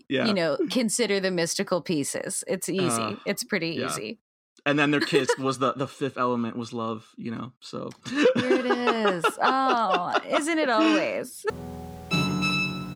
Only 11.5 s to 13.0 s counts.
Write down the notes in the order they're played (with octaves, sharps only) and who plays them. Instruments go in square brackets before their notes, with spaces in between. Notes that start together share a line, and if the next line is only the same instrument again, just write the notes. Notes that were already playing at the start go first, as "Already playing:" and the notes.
Already playing: [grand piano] E2 B2 F#3
[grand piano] F#1 F#2 D3 [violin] E6
[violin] E6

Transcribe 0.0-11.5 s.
yeah You know, consider the mystical pieces. It's easy. Uh, it's pretty yeah. easy. And then their kiss was the the fifth element was love. You know, so Here it is. Oh, isn't it always?